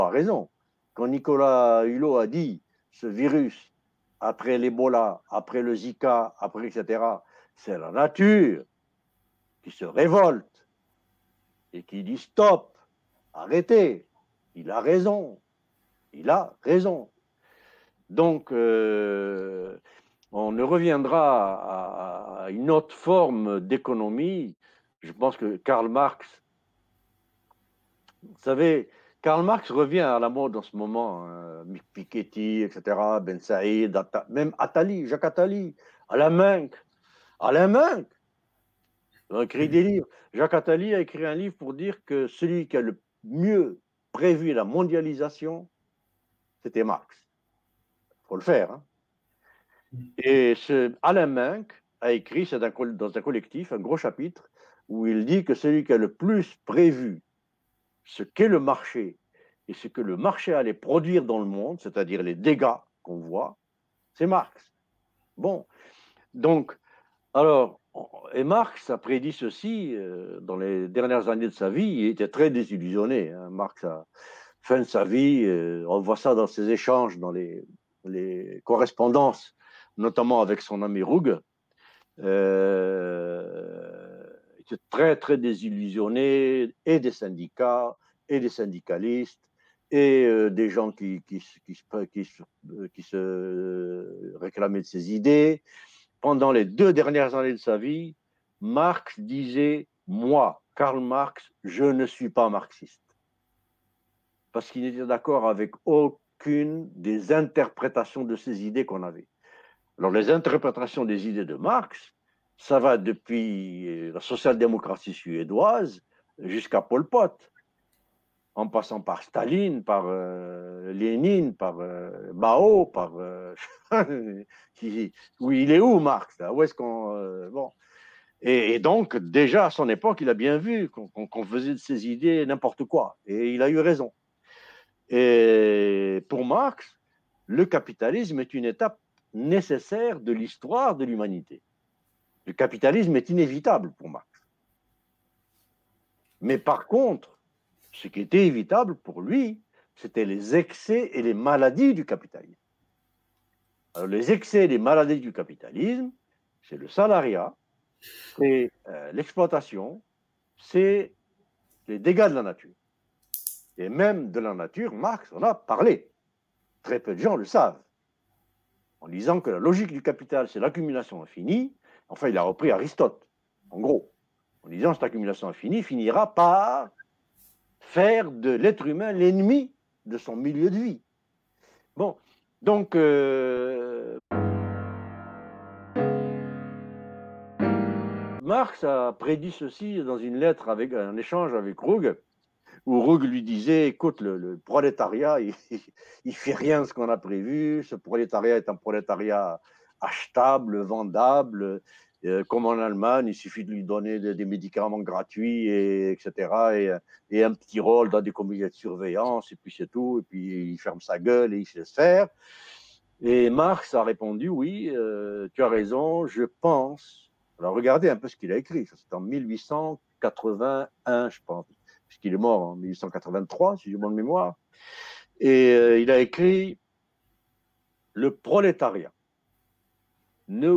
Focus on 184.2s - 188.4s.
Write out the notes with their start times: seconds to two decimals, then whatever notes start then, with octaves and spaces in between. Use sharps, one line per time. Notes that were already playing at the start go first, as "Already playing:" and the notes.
184.31 G1 G2 E3 G#3 B3
185.96 C#3 G#3 B3
187.60 G#2 E3 G3 A#3